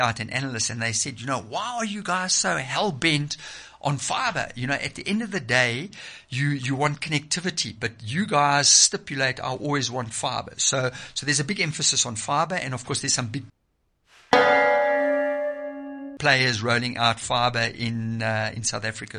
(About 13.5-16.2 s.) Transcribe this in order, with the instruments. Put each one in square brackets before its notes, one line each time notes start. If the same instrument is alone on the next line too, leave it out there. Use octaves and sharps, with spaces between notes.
[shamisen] B3 [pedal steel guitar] C#4 F5 [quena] D5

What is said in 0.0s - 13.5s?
out and analysts, and they said, you know, why are you guys so hell bent on fiber. You know, at the end of the day, you, you want connectivity, but you guys stipulate, I always want fiber. So, so there's a big emphasis on fiber. And of course, there's some big